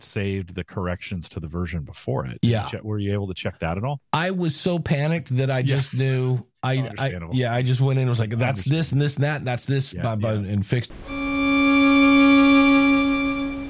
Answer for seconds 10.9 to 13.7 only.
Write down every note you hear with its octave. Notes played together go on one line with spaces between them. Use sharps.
C#4 D6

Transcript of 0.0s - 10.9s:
saved the corrections to the version before it. Yeah. were you able to check that at all? I was so panicked that I just knew I, I yeah, I just went in and was like, that's this and this and that and that's this Yeah, blah, blah, yeah. and fixed